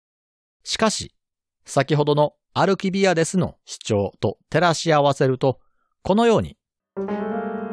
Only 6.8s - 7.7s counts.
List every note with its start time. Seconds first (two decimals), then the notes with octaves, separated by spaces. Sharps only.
6.97 G3
7.08 G#3
7.19 A3
7.31 A#3